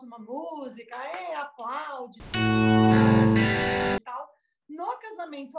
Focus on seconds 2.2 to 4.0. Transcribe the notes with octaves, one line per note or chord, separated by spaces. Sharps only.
A2 F#4
C2
G3 B3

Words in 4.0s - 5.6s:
e tal. No casamento